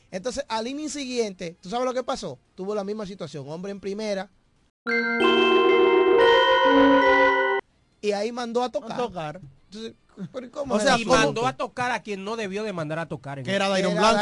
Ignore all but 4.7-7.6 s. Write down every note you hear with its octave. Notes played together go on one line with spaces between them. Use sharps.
A#3 F6 G6 C7
E4 F#4 G4 C6 E7 G7
A#4 C7
A#4 C5 A#5 B5 F#6 A#6 G7
C#4
G4 B6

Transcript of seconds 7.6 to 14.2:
y ahí mandó a tocar. A tocar. Entonces, ¿pero cómo O sea, y ¿cómo- mandó a tocar a quien no debió de mandar a tocar. en Que era Dairon Era Blanco.